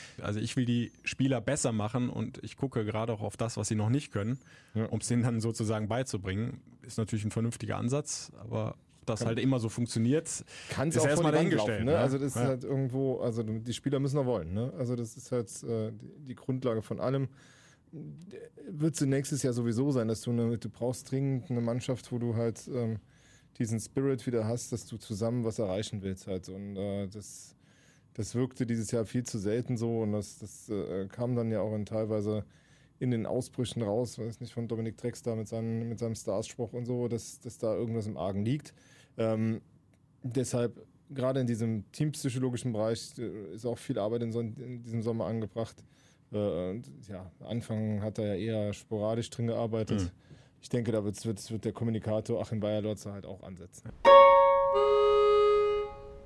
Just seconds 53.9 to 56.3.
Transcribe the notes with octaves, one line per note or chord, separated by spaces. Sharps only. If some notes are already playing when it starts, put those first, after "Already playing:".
C#5 A#5
G#4